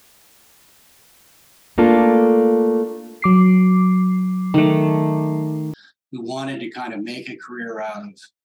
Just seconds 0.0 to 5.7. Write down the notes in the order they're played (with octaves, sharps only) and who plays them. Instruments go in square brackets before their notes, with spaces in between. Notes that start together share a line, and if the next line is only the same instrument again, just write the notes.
[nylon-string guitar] A3 A#3 D4 F4 A4
[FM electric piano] F#3 D6 C7
[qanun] D#3 A3